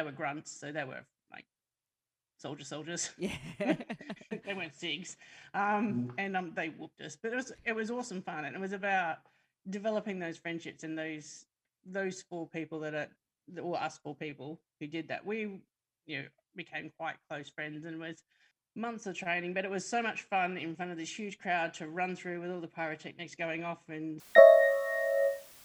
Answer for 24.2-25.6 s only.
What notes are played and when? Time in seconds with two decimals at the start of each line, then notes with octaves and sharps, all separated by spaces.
24.35 C#5 D#5 E5 A#6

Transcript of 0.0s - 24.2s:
were grunts, so they were soldier soldiers yeah. they weren't SIGs, um, and um, they whooped us. But it was it was awesome fun, and it was about developing those friendships and those those four people that are or us four people who did that. We you know became quite close friends, and it was months of training, but it was so much fun in front of this huge crowd to run through with all the pyrotechnics going off and